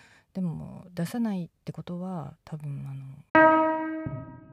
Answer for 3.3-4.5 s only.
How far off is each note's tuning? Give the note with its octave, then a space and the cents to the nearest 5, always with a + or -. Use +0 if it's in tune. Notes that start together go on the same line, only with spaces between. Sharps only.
D#4 +30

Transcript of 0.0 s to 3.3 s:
でも出さないってことは多分あの